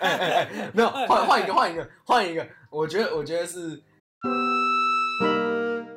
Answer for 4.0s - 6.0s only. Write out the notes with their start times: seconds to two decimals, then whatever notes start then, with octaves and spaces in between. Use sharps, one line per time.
4.24 B3 G4 C5 E6
5.20 G3 A#3 D#4 B5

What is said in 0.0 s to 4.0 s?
没有，换换一个，换一个，换一个。我觉得，我觉得是，